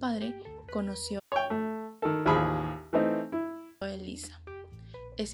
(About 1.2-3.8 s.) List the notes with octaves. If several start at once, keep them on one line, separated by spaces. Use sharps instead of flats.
C#5 G5
A3
D#3 A4
A1 D#2 F3 G#4 B5
E3 A3 C4 D#4
E4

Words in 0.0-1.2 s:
padre, conoció